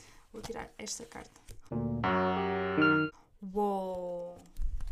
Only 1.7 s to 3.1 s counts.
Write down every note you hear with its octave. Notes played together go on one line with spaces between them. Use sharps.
D2 A#2
F#2 F#3 F#4 C#5
G4
D#3 F6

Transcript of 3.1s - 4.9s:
Uou!